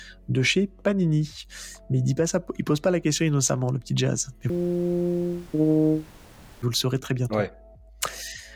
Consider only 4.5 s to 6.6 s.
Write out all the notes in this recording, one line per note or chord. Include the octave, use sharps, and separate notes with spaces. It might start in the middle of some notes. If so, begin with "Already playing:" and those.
Already playing: F3
D#3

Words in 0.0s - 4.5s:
de chez Panini. Mais il dit pas ça, il pose pas la question innocemment, le petit jazz, mais